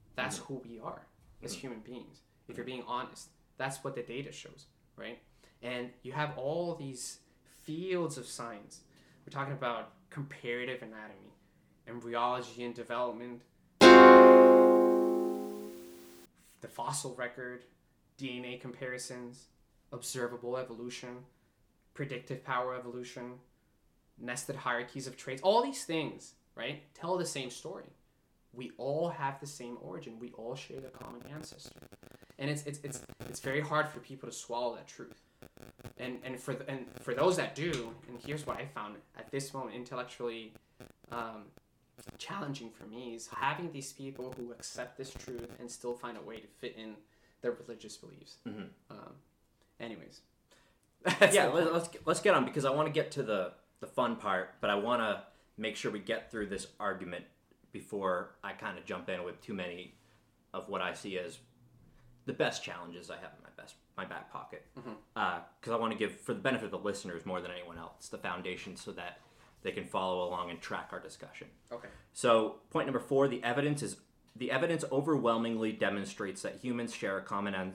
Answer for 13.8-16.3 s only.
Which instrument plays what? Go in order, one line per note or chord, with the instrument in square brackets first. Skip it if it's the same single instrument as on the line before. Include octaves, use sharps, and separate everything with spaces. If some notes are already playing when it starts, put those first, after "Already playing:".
[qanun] G#3 C4 F4 F#4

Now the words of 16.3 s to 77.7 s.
the fossil record, DNA comparisons, observable evolution, predictive power evolution, nested hierarchies of traits, all these things, right, tell the same story. We all have the same origin. We all share the common ancestor. And it's, it's, it's, it's very hard for people to swallow that truth. And, and, for, and for those that do, and here's what I found at this moment intellectually um, challenging for me is having these people who accept this truth and still find a way to fit in their religious beliefs. Mhm. Um, anyways. yeah, let, let's get- let's get on because I want to get to the the fun part, but I want to make sure we get through this argument before I kind of jump in with too many of what I see as the best challenges I have in my best my back pocket. Because I want to give, for the benefit of the listeners more than anyone else, the foundation so that they can follow along and track our discussion. Okay. So, point number four: the evidence is the evidence overwhelmingly demonstrates that humans share a common